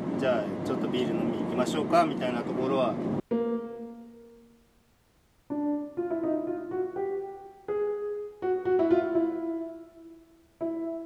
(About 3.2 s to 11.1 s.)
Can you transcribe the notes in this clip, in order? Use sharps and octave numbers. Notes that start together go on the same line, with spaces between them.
A#3
D4
F4
E4
D#4
F4
F#4
G4
G#4
F#4
F#4
E4
F4
E4
E4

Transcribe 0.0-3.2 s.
じゃあちょっとビール飲み行きましょうかみたいなところは